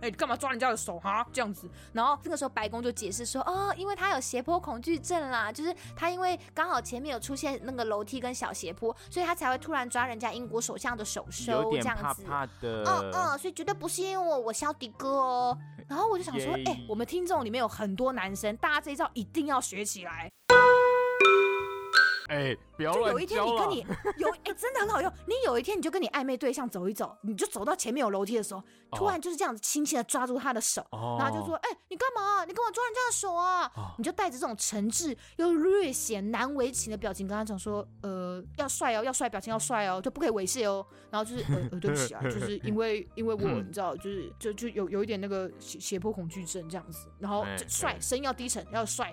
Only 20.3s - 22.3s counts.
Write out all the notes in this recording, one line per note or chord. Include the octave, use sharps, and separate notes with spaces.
B4 D#6 F#6
G4 E6
E6 F#6 G6